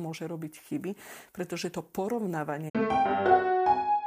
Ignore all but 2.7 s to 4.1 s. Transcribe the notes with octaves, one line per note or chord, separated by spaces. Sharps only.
A3
G5
G2
F#4
G#5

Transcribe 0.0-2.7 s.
môže robiť chyby, pretože to porovnávanie